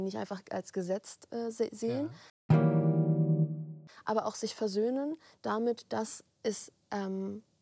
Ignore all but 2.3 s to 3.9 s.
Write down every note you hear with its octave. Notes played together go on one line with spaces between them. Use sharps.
D#3 E3 F#3 G3 A#3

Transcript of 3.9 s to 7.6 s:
aber auch sich versöhnen damit, dass es ähm,